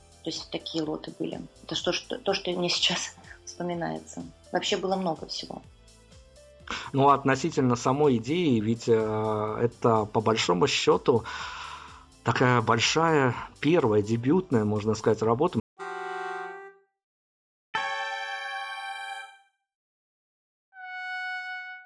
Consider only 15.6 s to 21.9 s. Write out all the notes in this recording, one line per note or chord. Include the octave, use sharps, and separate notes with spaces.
F3 F#4 G4
A4 C#5 G5
F#5